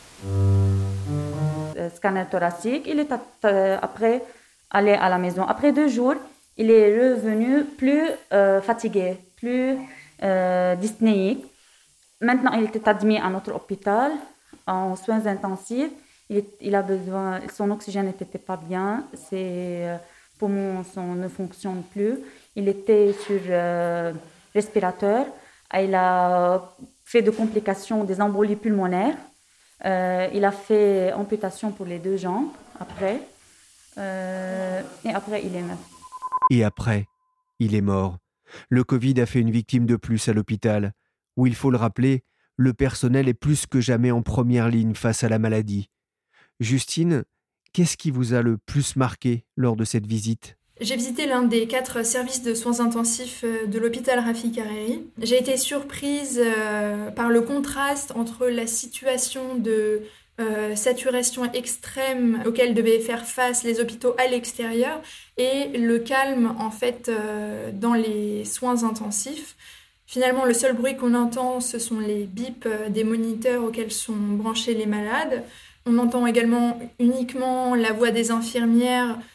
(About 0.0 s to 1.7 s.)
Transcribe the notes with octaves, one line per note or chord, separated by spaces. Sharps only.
G2
D3
D#3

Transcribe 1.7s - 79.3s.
scanner thoracique. Il est après aller à la maison. Après deux jours, il est revenu plus euh, fatigué, plus euh, dyspnéique. Maintenant, il était admis à notre hôpital en soins intensifs. Il, a besoin, son oxygène n'était pas bien, ses euh, poumons ne fonctionnent plus. Il était sur euh, respirateur. Il a fait de complications, des embolies pulmonaires. il a fait amputation pour les deux jambes après. Euh, et après, il est mort. Et après, il est mort. Le Covid a fait une victime de plus à l'hôpital, où il faut le rappeler, le personnel est plus que jamais en première ligne face à la maladie. Justine, qu'est-ce qui vous a le plus marqué lors de cette visite? J'ai visité l'un des quatre services de soins intensifs euh, de l'hôpital Rafik Hariri. J'ai été surprise euh, par le contraste entre la situation de euh, saturation extrême auquel devaient faire face les hôpitaux à l'extérieur et le calme en fait dans les soins intensifs. Finalement, le seul bruit qu'on entend, ce sont les bips euh, des moniteurs auxquels sont branchés les malades. On entend également uniquement la voix des infirmières